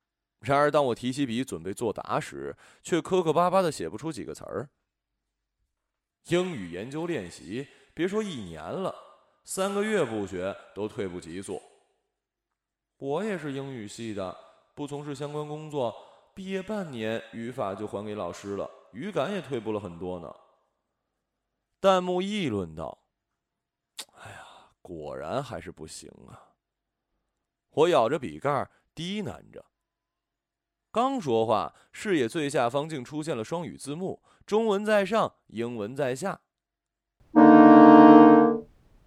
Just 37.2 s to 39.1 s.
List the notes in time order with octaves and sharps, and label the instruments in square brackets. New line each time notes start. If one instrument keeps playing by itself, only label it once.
[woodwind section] D3 D#3 A#3 D#4